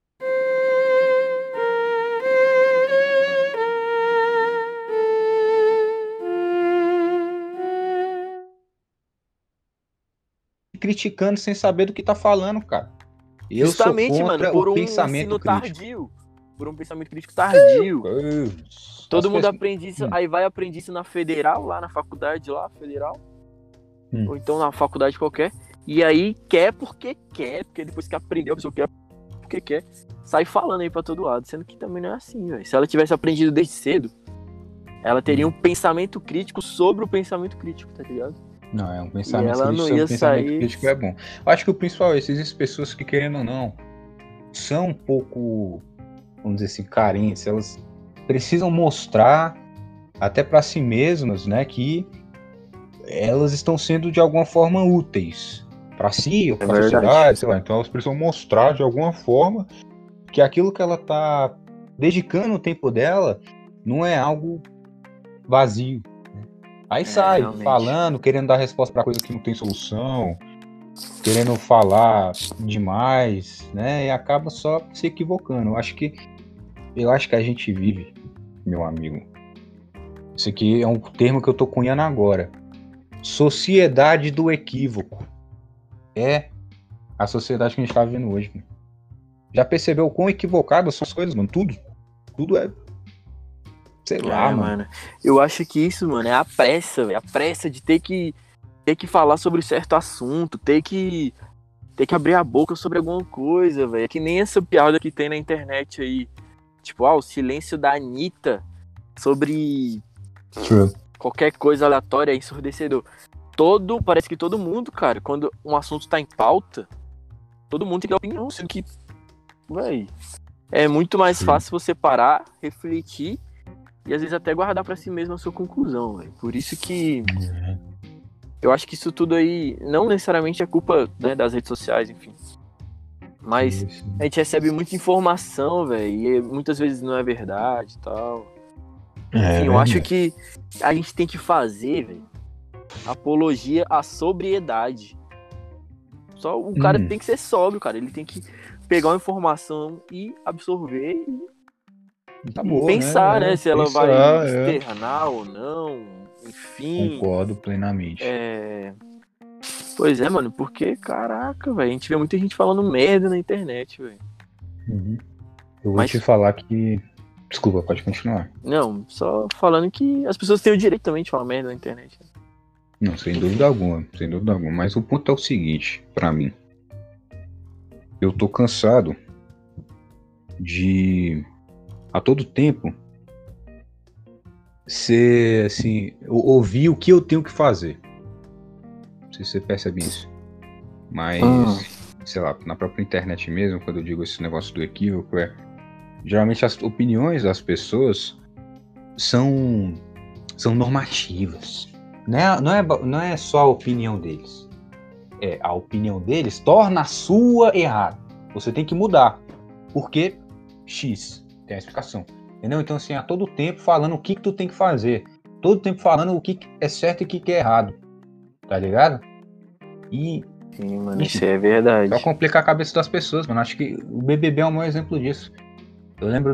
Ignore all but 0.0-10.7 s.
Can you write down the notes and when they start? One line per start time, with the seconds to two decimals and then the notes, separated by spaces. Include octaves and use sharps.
0.23 C5
1.56 A#4
2.23 C5
2.90 C#5
3.57 A#4
4.90 A4
6.23 F4
7.57 F#4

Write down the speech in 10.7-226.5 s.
criticando sem saber do que tá falando, cara. Eu Justamente, sou contra mano, por o um pensamento crítico. tardio. Por um pensamento crítico tardio. Deus. Todo As mundo pessoas- aprende isso, Hum. aí vai aprender isso na federal, lá na faculdade lá, federal. Hum. Ou então na faculdade qualquer. E aí quer porque quer, porque depois que aprendeu, a pessoa quer porque quer. Sai falando aí pra todo lado, sendo que também não é assim, velho. Se ela tivesse aprendido desde cedo, ela teria um pensamento crítico sobre o pensamento crítico, tá ligado? Não, é um pensamento ela crítico. não sobre ia o pensamento sair- crítico é bom. Eu acho que o principal é essas pessoas que, querendo ou não, são um pouco, vamos dizer assim, carentes. Elas precisam mostrar, até para si mesmas, né, que elas estão sendo de alguma forma úteis para si ou para a verdade. sociedade, sei lá. Então elas precisam mostrar de alguma forma que aquilo que ela tá dedicando o tempo dela não é algo vazio. né? Aí sai realmente. falando, querendo dar resposta para coisa que não tem solução, querendo falar demais, né? E acaba só se equivocando. Eu acho que eu acho que a gente vive, meu amigo. Isso aqui é um termo que eu tô cunhando agora. Sociedade do equívoco. É a sociedade que a gente tá vivendo hoje. mano. Já percebeu o quão equivocadas são as coisas, mano? Tudo. Tudo é. Sei lá, É, mano. Eu acho que isso, mano, é a pressa, velho. A pressa de ter que ter que falar sobre certo assunto, ter que ter que abrir a boca sobre alguma coisa, velho. É que nem essa piada que tem na internet aí. Tipo, ah, o silêncio da Anitta sobre True. qualquer coisa aleatória é ensurdecedor. Todo, parece que todo mundo, cara, quando um assunto tá em pauta, todo mundo tem que dar opinião, sendo que, véi, é muito mais Sim. fácil você parar, refletir e às vezes até guardar pra si mesmo a sua conclusão, velho. Por isso que eu acho que isso tudo aí não necessariamente é culpa né, das redes sociais, enfim. Mas a gente recebe muita informação, velho, e muitas vezes não é verdade e tal. É, Enfim, eu acho que a gente tem que fazer, velho, apologia à sobriedade. Só o cara Hum. tem que ser sóbrio, cara. Ele tem que pegar uma informação e absorver e Tá boa, pensar, né? É, se ela pensar, vai é. externar ou não. Enfim. Concordo plenamente. É... Pois é, mano, porque, caraca, velho, a gente vê muita gente falando merda na internet, velho. Uhum. Eu vou Mas- te falar que. Desculpa, pode continuar. Não, só falando que as pessoas têm o direito também de falar merda na internet. Não, sem dúvida alguma, sem dúvida alguma. Mas o ponto é o seguinte, pra mim. Eu tô cansado de a todo tempo ser assim, ou- ouvir o que eu tenho que fazer. Não sei se você percebe isso. Mas, Ah. sei lá, na própria internet mesmo, quando eu digo esse negócio do equívoco, é. Geralmente as opiniões das pessoas são, são normativas. Não é, não, é, não é só a opinião deles. É, a opinião deles torna a sua errada. Você tem que mudar. Porque X. Tem a explicação. Entendeu? Então, assim, a todo tempo falando o que, que tu tem que fazer. Todo tempo falando o que, que é certo e o que, que é errado. Tá ligado? E Sim, mano, isso é verdade. só complicar a cabeça das pessoas, mano. Acho que o BBB é um maior exemplo disso. Eu lembro